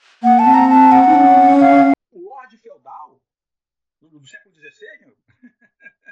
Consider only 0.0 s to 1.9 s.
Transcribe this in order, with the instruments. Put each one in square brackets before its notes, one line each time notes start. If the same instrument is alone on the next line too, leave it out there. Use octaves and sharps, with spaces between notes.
[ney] A#3 [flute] F#5
[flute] A5
[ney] C4
[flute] A#5
A5
F#5
[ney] D#4
C#4
[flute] F5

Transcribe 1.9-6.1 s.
lorde feudal do, do século XVI,